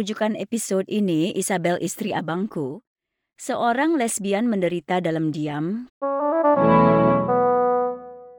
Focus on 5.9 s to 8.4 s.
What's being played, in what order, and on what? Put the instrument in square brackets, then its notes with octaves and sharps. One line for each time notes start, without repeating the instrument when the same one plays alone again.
[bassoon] C#4
D4
E4
D4
[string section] E2 B2 F#3 A3 E4 [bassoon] C#4
[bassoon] B3